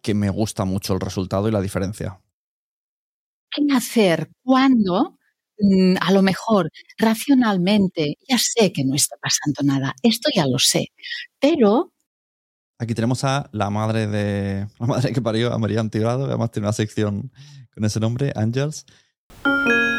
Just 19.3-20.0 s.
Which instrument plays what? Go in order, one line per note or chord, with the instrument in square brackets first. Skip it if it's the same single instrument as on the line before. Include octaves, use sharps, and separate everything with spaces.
[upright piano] C#4 [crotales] F6
[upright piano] A#3 [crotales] G#6 D#7